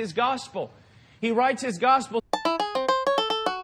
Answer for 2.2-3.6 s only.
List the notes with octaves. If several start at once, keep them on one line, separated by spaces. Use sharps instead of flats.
A5
E4
G#4
C4
C5
C#5
A4
A4
F#4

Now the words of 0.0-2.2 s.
his gospel. He writes his gospel